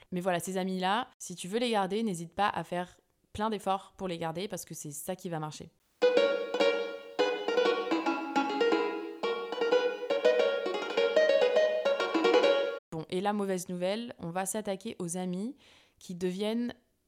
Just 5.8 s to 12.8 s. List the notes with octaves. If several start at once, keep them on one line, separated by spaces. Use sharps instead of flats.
G#4 B4
A#4 C#5
B4
A#4 C#5
G#4 B4
A#4
B4
F#4 A#4
E4 G#4
C#4 E4
C#4 E4
G#4
A#4
E4 G#4
F#4 A#4
B4
A#4
G#4 B4
A#4 C#5
B4 D#5
A#4 C#5
F#4
G#4
A#4
B4
A#4 C#5
D#5
C#5
G#4 B4
B4 D#5
A#4 C#5
F#4 A#4
E4 G#4
F#4 A#4
G#4 B4
A#4 C#5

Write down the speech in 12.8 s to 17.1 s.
Bon, et la mauvaise nouvelle, on va s'attaquer aux amis qui deviennent